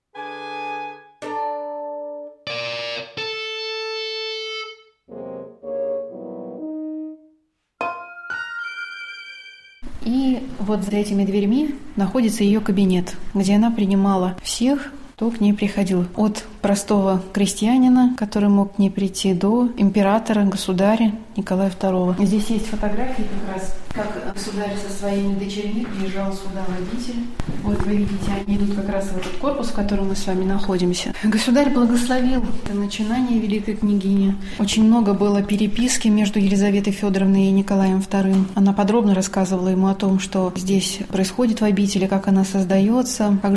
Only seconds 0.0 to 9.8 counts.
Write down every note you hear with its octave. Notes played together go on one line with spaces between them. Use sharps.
D3 G#4 B4 G#5
D4 A4 D5 A#5
A#4 D5
A4
E2 C3 F#3 G#3 A#3 C4
D#2 D3 A#3 G#4 C#5
A#2 D#3 F#3 G3 B3 E4
D#4
F4 F6 D#7
A#5 F#6
G6 D7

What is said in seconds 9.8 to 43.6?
и вот за этими дверьми находится ее кабинет, где она принимала всех, кто к ней приходил. От простого крестьянина, который мог не прийти, до императора, государя Николая II. Здесь есть фотографии как раз, как государь со своими дочерьми приезжал сюда в обитель. Вот вы видите, они идут как раз в этот корпус, в котором мы с вами находимся. Государь благословил это начинание великой княгини. Очень много было переписки между Елизаветой Федоровной и Николаем II. Она подробно рассказывала ему о том, что здесь происходит в обители, как она создается, как